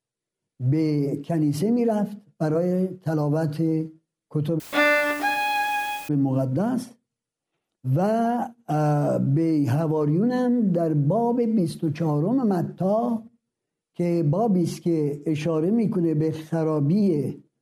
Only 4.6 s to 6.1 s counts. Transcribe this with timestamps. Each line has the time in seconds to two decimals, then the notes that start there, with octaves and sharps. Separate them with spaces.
4.73 D4
5.22 G#5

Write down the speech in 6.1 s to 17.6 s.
مقدس و به هواریونم در باب 24 متا که بابی است که اشاره می‌کنه به خرابی